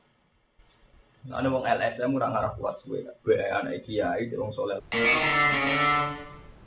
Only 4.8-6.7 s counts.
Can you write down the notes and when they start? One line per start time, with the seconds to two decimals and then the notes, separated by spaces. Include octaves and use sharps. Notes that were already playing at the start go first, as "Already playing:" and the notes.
4.93 A#2
5.03 B2
5.13 D#3
5.23 D3
5.52 C#3
5.67 D3